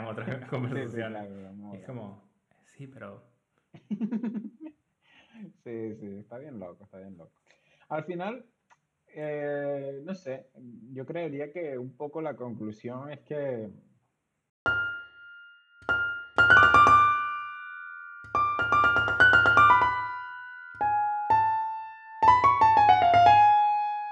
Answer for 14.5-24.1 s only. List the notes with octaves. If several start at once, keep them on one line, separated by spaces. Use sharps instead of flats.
F6
F6
F6
F#6
D6
F6
D6
D6
D6
F6
D6
F6
F6
F6
F#6
F6
F6
D6
B5
B5
G#5
A5
A5
B5
C#6
A5
G#5
F#5
F5
F5
G#5